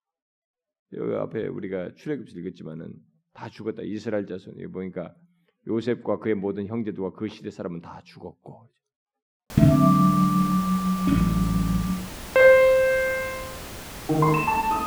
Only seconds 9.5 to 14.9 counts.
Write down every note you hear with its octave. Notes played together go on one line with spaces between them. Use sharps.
D3 G#3 A3 C4 E5
F#3 D6
A1 C#4
C5
D#3
C6
E7
A5
D#6